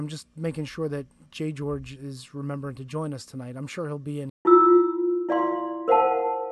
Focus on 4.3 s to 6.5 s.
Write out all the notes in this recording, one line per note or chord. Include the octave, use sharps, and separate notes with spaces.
E4 F4 E6
E4 D5 F5 C6
A#4 C5 F5 F#5 A5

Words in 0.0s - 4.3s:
I'm just making sure that Jay George is remembering to join us tonight. I'm sure he'll be in.